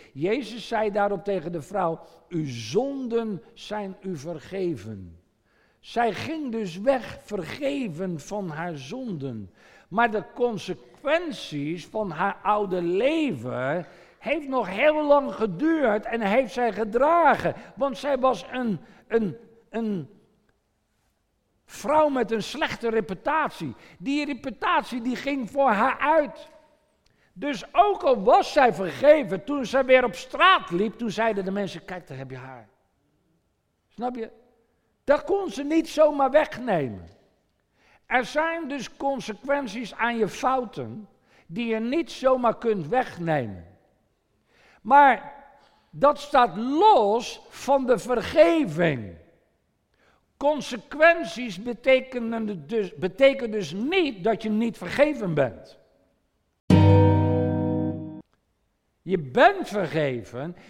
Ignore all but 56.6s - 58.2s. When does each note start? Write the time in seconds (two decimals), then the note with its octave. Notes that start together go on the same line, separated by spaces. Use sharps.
56.70 G2 D#3 G3 B3 D#4 A#5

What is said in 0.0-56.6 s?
Jezus zei daarop tegen de vrouw: Uw zonden zijn u vergeven. Zij ging dus weg vergeven van haar zonden. Maar de consequenties van haar oude leven heeft nog heel lang geduurd en heeft zij gedragen. Want zij was een, een, een vrouw met een slechte reputatie. Die reputatie die ging voor haar uit. Dus ook al was zij vergeven, toen zij weer op straat liep, toen zeiden de mensen, kijk daar heb je haar. Snap je? Dat kon ze niet zomaar wegnemen. Er zijn dus consequenties aan je fouten die je niet zomaar kunt wegnemen. Maar dat staat los van de vergeving. Consequenties betekenen dus, dus niet dat je niet vergeven bent.